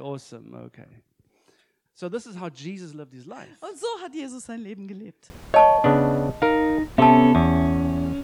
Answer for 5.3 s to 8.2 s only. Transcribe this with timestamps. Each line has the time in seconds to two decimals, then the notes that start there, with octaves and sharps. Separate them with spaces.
5.54 C#5 D#5 A5 C#6
5.84 C#3 B3 D4
6.42 D#4 A#4 F5
6.98 C3 B3 C#4 A4 E5 A5
7.35 E2 C#4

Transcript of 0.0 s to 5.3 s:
awesome. Okay. So this is how Jesus lived his life. Und so hat Jesus sein Leben gelebt.